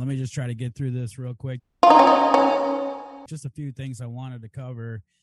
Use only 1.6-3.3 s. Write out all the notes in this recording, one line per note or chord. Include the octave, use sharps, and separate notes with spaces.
F4
D#4
C#4
D#4
C#4